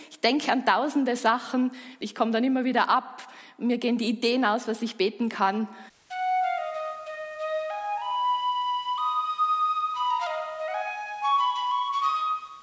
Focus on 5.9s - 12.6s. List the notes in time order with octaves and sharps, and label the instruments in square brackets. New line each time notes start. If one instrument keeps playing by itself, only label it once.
[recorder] F#5
F5
D#5
D#5
D#5
D#5
G#5
A#5
B5
D#6
B5
A#5
F5
D#5
D#5
F#5
G#5
C#6
B5
B5
C#6
C#6
D#6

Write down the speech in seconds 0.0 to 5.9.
Ich denke an tausende Sachen. Ich komme dann immer wieder ab. Mir gehen die Ideen aus, was ich beten kann.